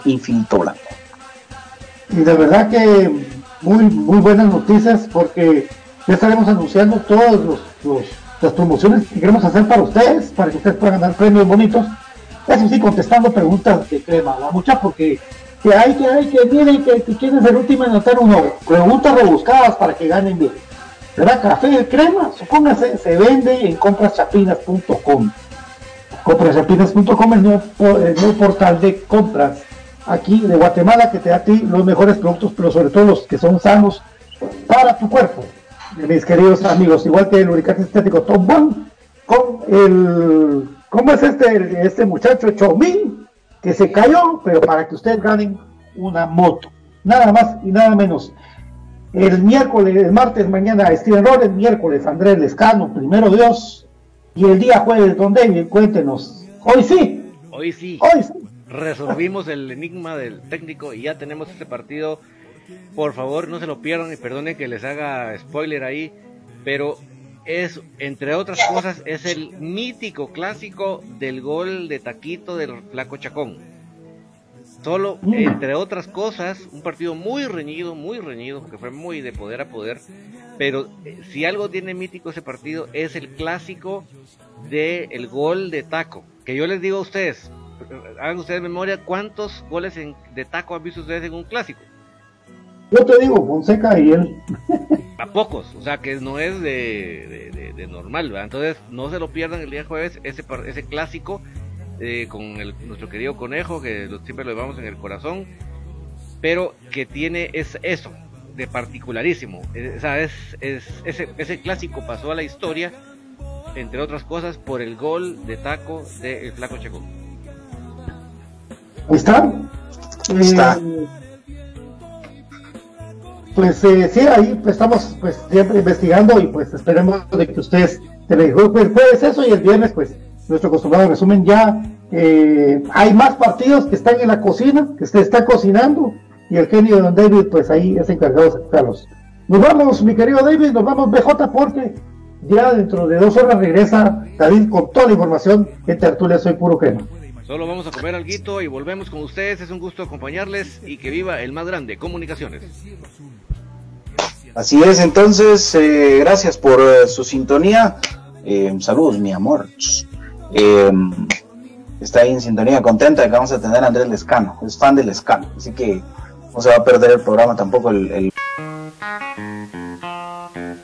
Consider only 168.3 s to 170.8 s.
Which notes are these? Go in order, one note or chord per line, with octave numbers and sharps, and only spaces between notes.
C#5
D#3
G#3
C#4
G#2
F2
F3
F2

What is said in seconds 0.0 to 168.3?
Infinito Blanco y de verdad que muy muy buenas noticias porque ya estaremos anunciando todas los, las promociones que queremos hacer para ustedes para que ustedes puedan ganar premios bonitos eso sí, contestando preguntas de crema, la mucha, porque que hay, que hay, que viene, que, que quieren ser última en anotar uno. Preguntas rebuscadas para que ganen bien. ¿Verdad? Café de crema, supóngase, se vende en compraschapinas.com. Compraschapinas.com es el nuevo portal de compras aquí de Guatemala que te da a ti los mejores productos, pero sobre todo los que son sanos para tu cuerpo. Mis queridos amigos, igual que el lubricante estético Top One, con el ¿Cómo es este, este muchacho Chomín que se cayó, pero para que ustedes ganen una moto? Nada más y nada menos. El miércoles, el martes mañana Steven el miércoles Andrés Lescano, primero Dios, y el día jueves, Don David, cuéntenos. Hoy sí. Hoy sí. Hoy sí. Resolvimos el enigma del técnico y ya tenemos este partido. Por favor, no se lo pierdan y perdonen que les haga spoiler ahí, pero es, entre otras cosas, es el mítico clásico del gol de taquito del Flaco Chacón. Solo, entre otras cosas, un partido muy reñido, muy reñido, que fue muy de poder a poder. Pero eh, si algo tiene mítico ese partido es el clásico del el gol de taco. Que yo les digo a ustedes, hagan ustedes memoria, ¿cuántos goles de taco han visto ustedes en un clásico? Yo te digo, Fonseca y él. A pocos, o sea que no es de, normal, ¿verdad? Entonces no se lo pierdan el día jueves, ese, ese clásico eh, con el, nuestro querido conejo, que siempre lo llevamos en el corazón, pero que tiene es eso, de particularísimo. o sea, es, ese, ese clásico pasó a la historia, entre otras cosas, por el gol de taco del Flaco Checo. ¿Está? Está. Eh, pues eh, sí, ahí estamos pues siempre investigando y pues esperemos de que ustedes el jueves eso y el viernes pues nuestro acostumbrado resumen ya eh, hay más partidos que están en la cocina, que se está cocinando y el genio de Don David pues ahí es encargado de sacarlos. Nos vamos, mi querido David, nos vamos BJ porque ya dentro de dos horas regresa David con toda la información en Tertulia Soy Puro Crema. Solo vamos a comer algo y volvemos con ustedes. Es un gusto acompañarles y que viva el más grande, Comunicaciones. Así es, entonces, eh, gracias por eh, su sintonía. Eh, saludos, mi amor. está ahí en sintonía, contenta de que vamos a tener a Andrés Lescano. Es fan de Lescano, así que no se va a perder el programa tampoco el,